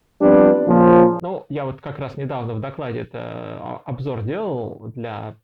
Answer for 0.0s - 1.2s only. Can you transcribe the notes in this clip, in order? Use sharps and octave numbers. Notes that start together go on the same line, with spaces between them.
F3 G3 B3 C4 D4
A#2 C#3 F3